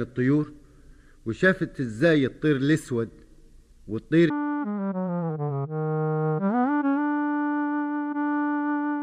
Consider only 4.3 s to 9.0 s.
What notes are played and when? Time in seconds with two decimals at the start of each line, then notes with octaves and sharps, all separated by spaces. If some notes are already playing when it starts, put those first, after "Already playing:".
Already playing: D4
4.64 G#3
4.79 G3
4.93 F#3
5.08 F3
5.22 E3
5.30 D#3
5.37 D3
5.51 C#3
5.66 D#3
6.39 G3
6.54 B3
6.69 D4
6.83 C#4
6.98 D4
8.14 D4